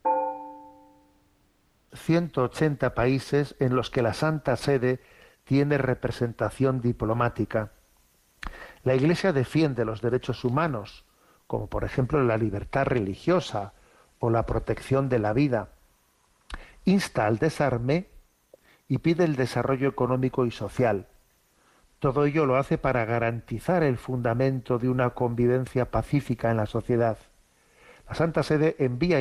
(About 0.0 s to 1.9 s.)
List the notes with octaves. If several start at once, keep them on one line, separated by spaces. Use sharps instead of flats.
D4 C5 G5 A5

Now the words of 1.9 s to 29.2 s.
180 países en los que la Santa Sede tiene representación diplomática. La Iglesia defiende los derechos humanos, como por ejemplo la libertad religiosa o la protección de la vida. Insta al desarme y pide el desarrollo económico y social. Todo ello lo hace para garantizar el fundamento de una convivencia pacífica en la sociedad. La Santa Sede envía